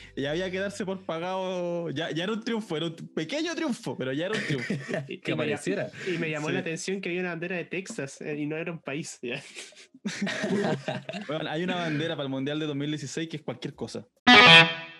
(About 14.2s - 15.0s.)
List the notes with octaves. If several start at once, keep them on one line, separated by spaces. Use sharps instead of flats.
B3
G#3
B3
E3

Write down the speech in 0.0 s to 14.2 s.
ya había que darse por pagado. Ya, ya era un triunfo, era un pequeño triunfo, pero ya era un triunfo. Y- que y me apareciera. Y me llamó Sí. la atención que había una bandera de Texas eh, y no era un país. ya. Bueno, hay una bandera para el Mundial de 2016 que es cualquier cosa.